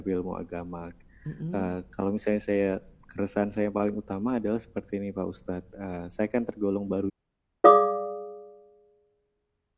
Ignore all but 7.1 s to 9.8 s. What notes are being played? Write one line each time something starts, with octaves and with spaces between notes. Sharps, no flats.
G#4 D5 F5 D6 D#6